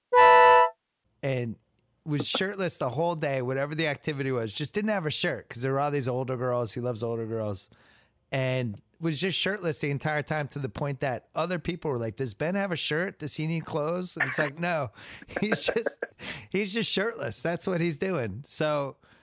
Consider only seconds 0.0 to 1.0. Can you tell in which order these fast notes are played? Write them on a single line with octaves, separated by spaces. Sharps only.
B4 B5 A5 E5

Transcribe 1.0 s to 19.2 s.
and was shirtless the whole day, whatever the activity was. Just didn't have a shirt because there were all these older girls. He loves older girls, and was just shirtless the entire time to the point that other people were like, "Does Ben have a shirt? Does he need clothes?" And it's like, no, he's just he's just shirtless. That's what he's doing. So,